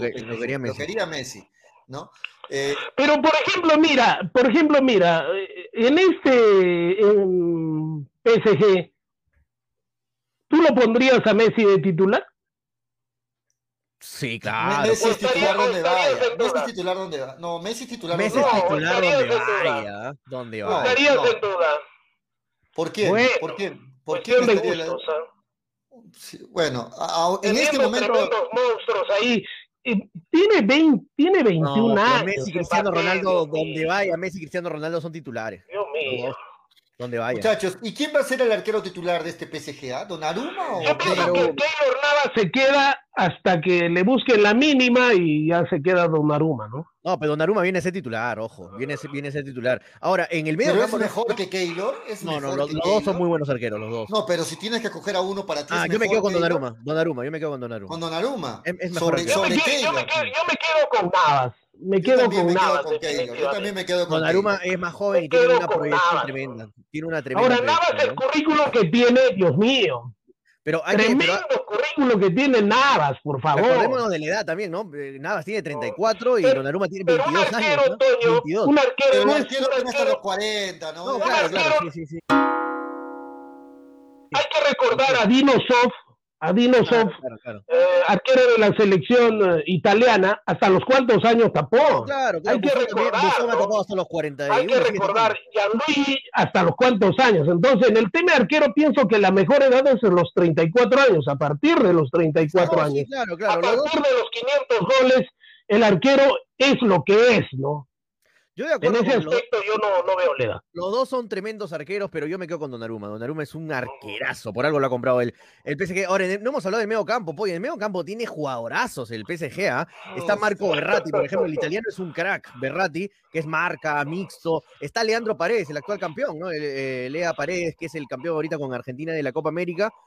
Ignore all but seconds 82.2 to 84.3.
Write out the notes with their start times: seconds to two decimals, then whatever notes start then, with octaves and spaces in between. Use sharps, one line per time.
82.30 C#4 D#4 F4 B4